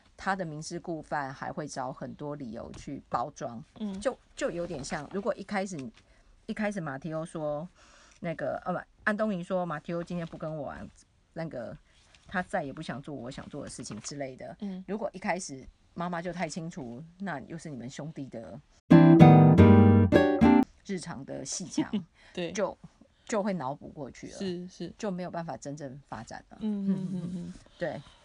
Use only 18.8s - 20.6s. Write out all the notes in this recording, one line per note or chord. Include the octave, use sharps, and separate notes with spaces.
E3 C4 D4 E4
A2 D#3 G3 B3 F#5
G2 G3 G#3 A#3 D#4
D4 F#4 G4 A4 C#5
A#3 C4 D4 G4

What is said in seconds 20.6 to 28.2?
日常的戏 墙，对，就就会脑补过去了，是是，就没有办法真正发展了。嗯嗯嗯嗯， 对。